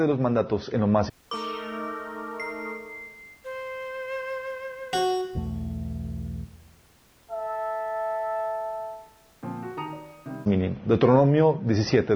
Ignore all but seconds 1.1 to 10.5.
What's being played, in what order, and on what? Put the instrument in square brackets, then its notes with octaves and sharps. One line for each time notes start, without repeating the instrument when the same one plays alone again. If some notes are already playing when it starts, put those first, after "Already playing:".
[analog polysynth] A3 D#4 A#4 [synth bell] D6
[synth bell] C7
[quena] C5
[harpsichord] F#4
[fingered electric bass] B1 E2 E3 A3
[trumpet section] A4 E5
[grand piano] A#2 F3 C4
F#4
D#3 A5 A#5 D#6 C#7 F7
D5
C3 D#3 G3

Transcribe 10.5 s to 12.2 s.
mínimo. Deuteronomio 17,